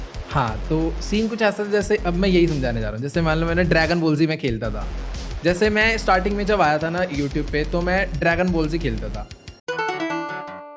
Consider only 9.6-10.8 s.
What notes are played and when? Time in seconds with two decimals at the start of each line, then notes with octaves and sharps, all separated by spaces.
9.68 E2 B4
9.78 A4
9.88 D3 F#3 F#4
10.00 E4
10.10 E2 D4
10.29 D3 F#3
10.47 F#2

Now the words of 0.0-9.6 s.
हाँ तो सीन कुछ ऐसा जैसे अब मैं यही समझाने जा रहा हूँ। जैसे मान लो मैंने ड्रैगन बोल्जी में खेलता था। जैसे मैं स्टार्टिंग में जब आया था ना यूट्यूब पे तो मैं ड्रैगन बोल्जी खेलता था।